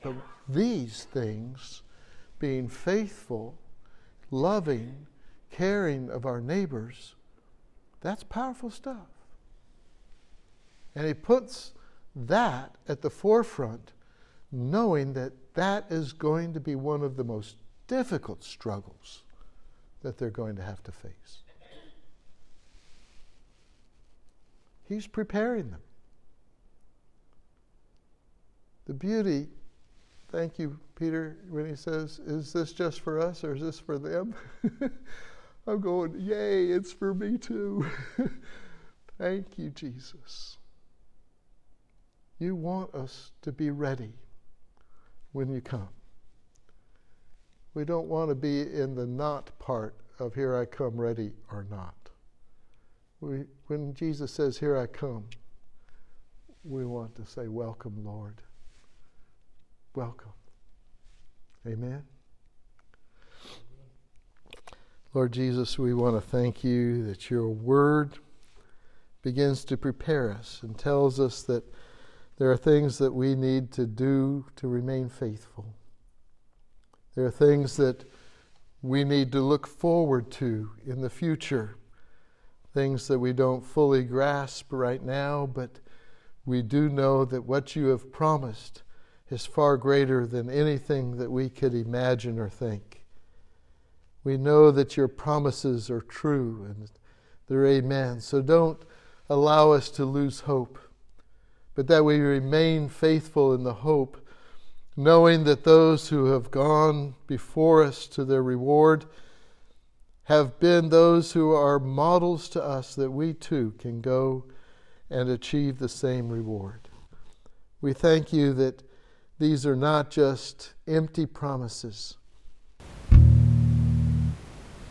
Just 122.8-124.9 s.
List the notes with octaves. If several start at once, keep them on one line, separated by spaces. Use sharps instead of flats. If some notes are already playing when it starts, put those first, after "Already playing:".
D#2 A#2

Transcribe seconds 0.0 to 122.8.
But these things, being faithful, loving, caring of our neighbors, that's powerful stuff. And he puts that at the forefront, knowing that that is going to be one of the most difficult struggles that they're going to have to face. He's preparing them. The beauty, thank you, Peter, when he says, Is this just for us or is this for them? I'm going, Yay, it's for me too. thank you, Jesus. You want us to be ready when you come. We don't want to be in the not part of here I come ready or not. We, when Jesus says, Here I come, we want to say, Welcome, Lord. Welcome. Amen. Lord Jesus, we want to thank you that your word begins to prepare us and tells us that there are things that we need to do to remain faithful. There are things that we need to look forward to in the future, things that we don't fully grasp right now, but we do know that what you have promised is far greater than anything that we could imagine or think. We know that your promises are true and they're amen. So don't allow us to lose hope, but that we remain faithful in the hope knowing that those who have gone before us to their reward have been those who are models to us that we too can go and achieve the same reward. We thank you that these are not just empty promises,